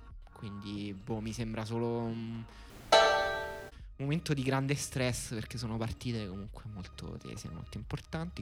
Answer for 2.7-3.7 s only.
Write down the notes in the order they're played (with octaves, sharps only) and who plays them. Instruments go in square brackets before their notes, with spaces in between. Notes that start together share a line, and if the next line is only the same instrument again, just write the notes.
[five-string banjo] G4 A4 D5 E5 G5